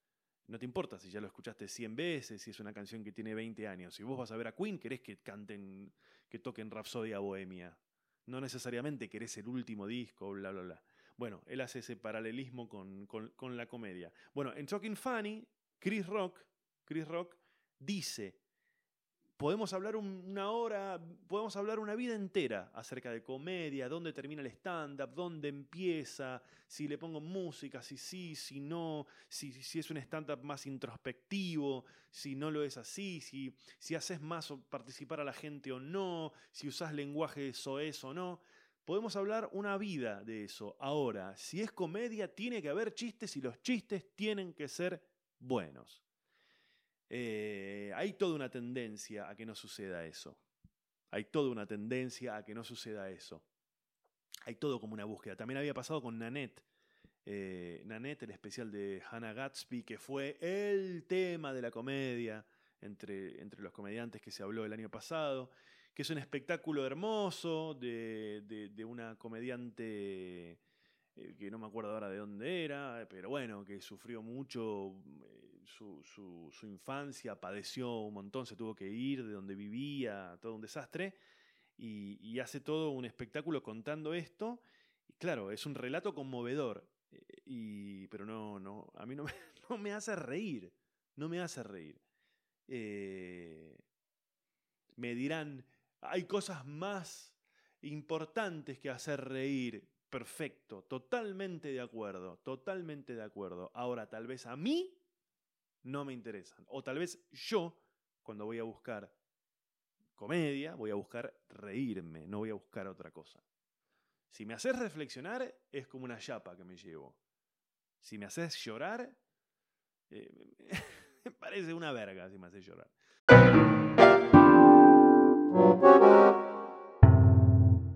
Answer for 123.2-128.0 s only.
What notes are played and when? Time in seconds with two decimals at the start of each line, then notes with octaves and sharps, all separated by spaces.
123.29 B1 B3 C4 B4 F#6
123.53 A2 D#3
123.98 A#3 F4 G4 D5 E5 F5
124.33 B3 C4 D4 F4 G4 A4
125.51 G2 A#2 F#3
125.82 C4 C#4 F#4 G4 C#5
126.00 G#3 C4 C#4 F#4 G4 A#4
127.03 F#2 A2 C3